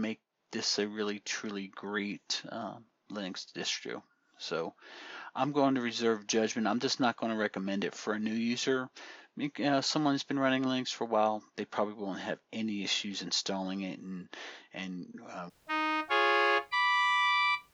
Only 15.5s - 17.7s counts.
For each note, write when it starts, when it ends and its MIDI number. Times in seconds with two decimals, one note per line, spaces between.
15.68 16.00 63
16.10 16.57 65
16.10 16.57 68
16.10 16.57 73
16.72 17.54 83
16.72 17.54 86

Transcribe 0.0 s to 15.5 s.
make this a really truly great uh, Linux distro. So I'm going to reserve judgment. I'm just not going to recommend it for a new user. Uh, someone who's been running Linux for a while, they probably won't have any issues installing it and and uh,